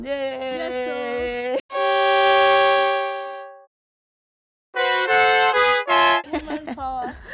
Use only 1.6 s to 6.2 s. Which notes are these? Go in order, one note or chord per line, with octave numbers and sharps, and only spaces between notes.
G4 C#5
F#4 B4 C5
A4 C5 F#5
G#4 B4
F4 C#5 E5 G#5 A5 C6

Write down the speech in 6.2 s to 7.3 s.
Yes, women power.